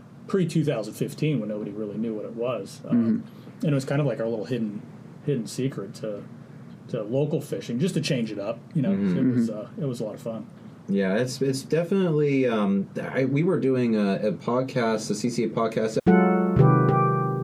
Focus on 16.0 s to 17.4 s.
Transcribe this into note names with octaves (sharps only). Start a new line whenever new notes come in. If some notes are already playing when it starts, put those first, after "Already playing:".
F#3 G#3 F4 A4 F#5
C3 D#3 G4 B4
G4